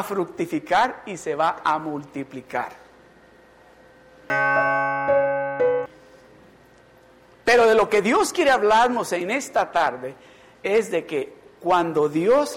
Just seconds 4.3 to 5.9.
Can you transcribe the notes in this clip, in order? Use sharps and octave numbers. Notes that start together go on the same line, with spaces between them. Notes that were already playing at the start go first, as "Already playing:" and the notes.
Already playing: C#3 D#5
E5
C#5
B4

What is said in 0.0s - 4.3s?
a fructificar y se va a multiplicar.